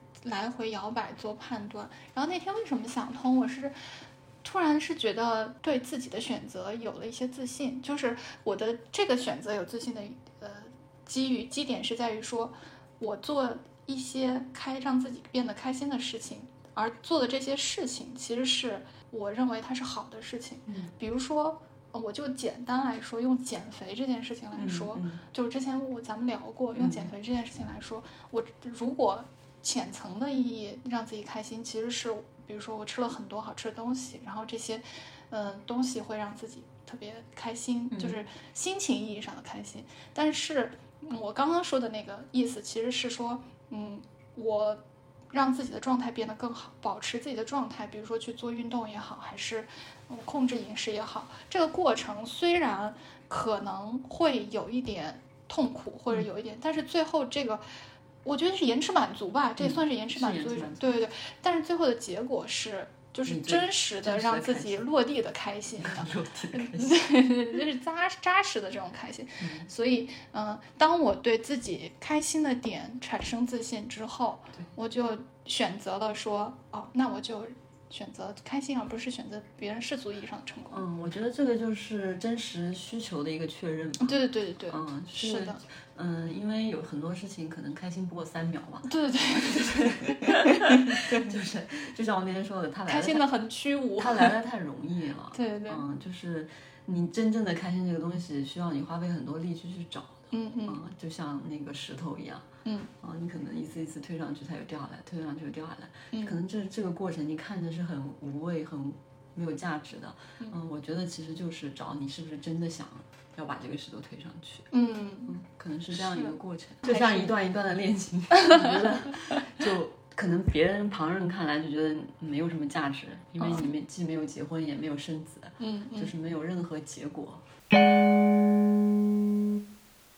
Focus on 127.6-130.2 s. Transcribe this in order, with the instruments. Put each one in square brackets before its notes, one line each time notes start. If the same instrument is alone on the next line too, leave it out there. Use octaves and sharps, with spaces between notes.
[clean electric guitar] G#3 D5 F#5